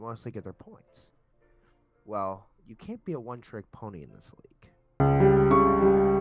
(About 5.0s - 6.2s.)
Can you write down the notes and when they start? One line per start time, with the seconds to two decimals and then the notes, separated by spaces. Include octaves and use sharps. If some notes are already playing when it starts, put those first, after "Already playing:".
Already playing: C#2
5.20 G3
5.51 C#3 C#6
5.81 G3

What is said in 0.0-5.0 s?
mostly get their points. Well, you can't be a one-trick pony in this league.